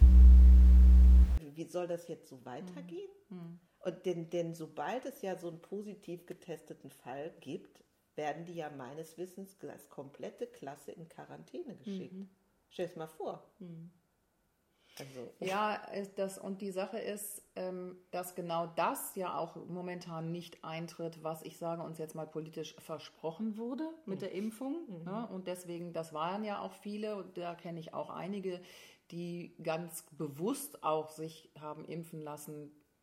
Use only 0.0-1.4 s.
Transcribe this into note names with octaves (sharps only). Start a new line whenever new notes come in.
B1